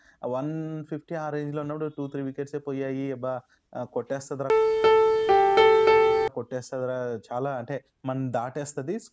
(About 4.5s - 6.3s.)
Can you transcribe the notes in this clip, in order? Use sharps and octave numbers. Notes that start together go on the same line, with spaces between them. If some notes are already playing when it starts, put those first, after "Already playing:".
Already playing: A4
A4
G4
A4
A4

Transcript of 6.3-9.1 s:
కొట్టేస్తుందిరా. చాలా అంటే మనం దాటేస్తుంది.